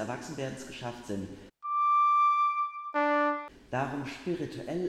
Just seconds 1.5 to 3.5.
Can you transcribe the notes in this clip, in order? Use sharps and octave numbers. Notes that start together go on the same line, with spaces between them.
D6
D4